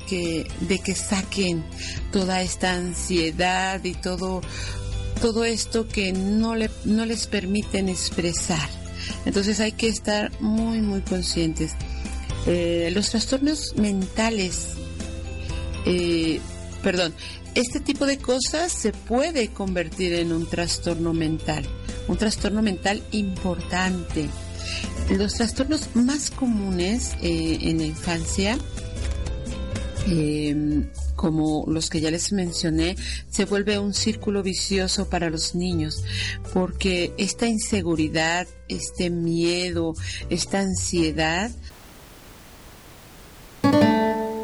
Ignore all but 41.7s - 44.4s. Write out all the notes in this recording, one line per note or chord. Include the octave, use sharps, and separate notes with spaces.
C#4
D4
A3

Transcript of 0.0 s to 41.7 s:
que de que saquen toda esta ansiedad y todo todo esto que no le no les permiten expresar. Entonces hay que estar muy muy conscientes. Eh, los trastornos mentales, eh, perdón, este tipo de cosas se puede convertir en un trastorno mental, un trastorno mental importante. Los trastornos más comunes eh, en la infancia, como los que ya les mencioné, se vuelve un círculo vicioso para los niños, porque esta inseguridad, este miedo, esta ansiedad